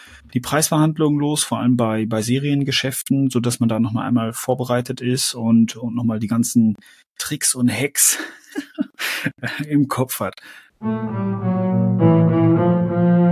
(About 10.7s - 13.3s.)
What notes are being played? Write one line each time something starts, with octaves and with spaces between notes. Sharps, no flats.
A#2 A3
A2 G3
A#2 F#3
A#2
A2 E3
A#2 E3
A2 F3
A#2 F3